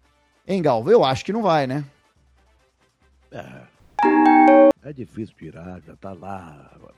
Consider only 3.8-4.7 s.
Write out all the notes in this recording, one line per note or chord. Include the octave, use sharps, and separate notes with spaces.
G#5
B3 D#4 G4 A#5
G5
C#5